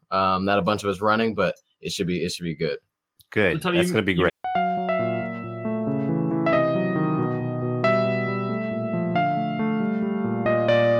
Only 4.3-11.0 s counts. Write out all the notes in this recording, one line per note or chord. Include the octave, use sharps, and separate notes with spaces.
F#5
F#3 F5
F#3
E5
A#2
A#2
A#2
A3
C#3
E3
E3
E5
C3 D#5
F#3
D#3
B2
B2
B2
G3 E5
B2
G3
A3
A#2
F3
D3 F5
A3
A3
G3
G3
A#2
A#2 D#5
A#2 D5